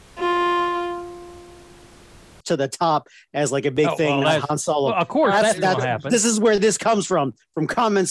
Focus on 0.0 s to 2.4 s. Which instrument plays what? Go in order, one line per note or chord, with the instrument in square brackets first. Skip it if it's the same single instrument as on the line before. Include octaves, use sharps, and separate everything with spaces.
[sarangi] F4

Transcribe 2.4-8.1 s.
to the top as like a big Oh, thing. well, Han Solo. Well, of course, That's- that's, that's- what this is where this comes from, from comments